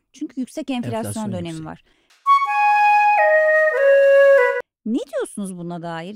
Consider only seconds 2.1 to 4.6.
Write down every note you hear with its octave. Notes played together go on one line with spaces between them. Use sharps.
C#6
G#5
D#5
B4
C#5
B4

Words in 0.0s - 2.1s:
Çünkü yüksek enflasyon, enflasyon dönemi yüksek. var.